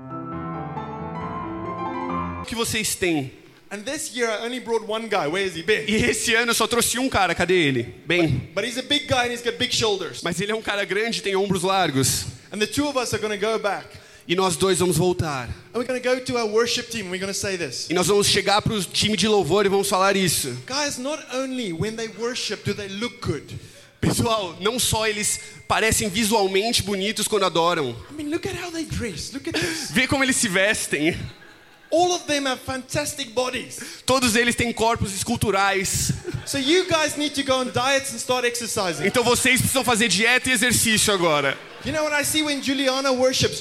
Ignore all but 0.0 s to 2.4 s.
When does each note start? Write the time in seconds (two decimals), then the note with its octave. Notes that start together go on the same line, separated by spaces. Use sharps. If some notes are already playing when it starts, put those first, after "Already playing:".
Already playing: C3
0.10 E3 E6
0.32 E2 C6
0.54 D3 G5
0.76 A3 A5
0.99 E2
1.15 B5
1.20 B1 C6
1.43 A2
1.65 F3 C6
1.78 G5
1.85 C4 A5
1.94 B5
2.01 C6
2.09 F2 D6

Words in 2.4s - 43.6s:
que vocês têm. And this year, I only brought one guy. Where is he? Ben. E esse ano eu só trouxe um cara, cadê ele? Bem, But he's a big guy and he's got big shoulders. mas ele é um cara grande e tem ombros largos. And the two of us are going to go back. E nós dois vamos voltar. And we're going to go to our worship team. We're going to say this. E nós vamos chegar para o time de louvor e vamos falar isso. Guys, not only when they worship do they look good. Pessoal, não só eles parecem visualmente bonitos quando adoram. I mean, look at how they dress. Look at this. Vê como eles se vestem. All of them have fantastic bodies. Todos eles têm corpos esculturais. So you guys need to go on diets and start exercising. Então vocês precisam fazer dieta e exercício agora. You know what I see when Juliana worships?